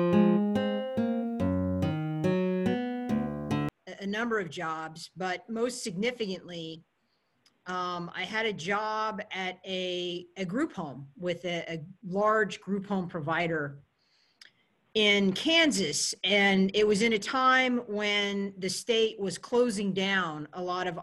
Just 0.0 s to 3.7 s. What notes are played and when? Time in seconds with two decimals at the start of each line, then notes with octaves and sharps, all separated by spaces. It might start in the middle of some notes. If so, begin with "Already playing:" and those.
Already playing: F3
0.13 G#3
0.55 C4
0.97 A#3
1.40 F#2
1.82 D#3
2.24 F#3
2.66 B3
3.09 D2
3.51 D3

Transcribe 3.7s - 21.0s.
a number of jobs, but most significantly, um, I had a job at a, a group home with a, a large group home provider in Kansas. And it was in a time when the state was closing down a lot of